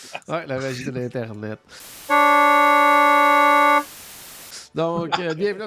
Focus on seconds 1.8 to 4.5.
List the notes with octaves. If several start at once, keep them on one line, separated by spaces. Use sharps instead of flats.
D4 C#5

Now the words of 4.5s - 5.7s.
Donc, euh, bienvenue à